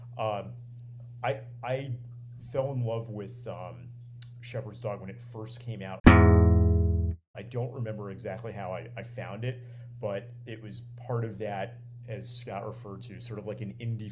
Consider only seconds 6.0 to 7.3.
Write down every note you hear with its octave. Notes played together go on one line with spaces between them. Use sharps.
E2 G#2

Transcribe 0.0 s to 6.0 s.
Um, i i fell in love with um, shepherd's dog when it first came out.